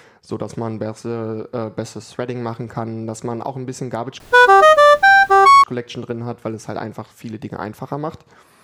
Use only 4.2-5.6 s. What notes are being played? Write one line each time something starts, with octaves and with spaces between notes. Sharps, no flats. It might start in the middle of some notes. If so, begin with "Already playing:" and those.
B4
G4
D#5
D5
G5
G4
C#6